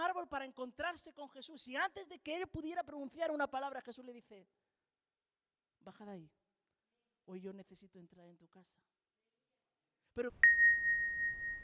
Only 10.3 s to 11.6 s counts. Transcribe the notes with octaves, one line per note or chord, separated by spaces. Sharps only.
A#6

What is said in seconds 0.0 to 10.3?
árbol para encontrarse con Jesús. Y antes de que él pudiera pronunciar una palabra, Jesús le dice, baja de ahí. Hoy yo necesito entrar en tu casa. Pero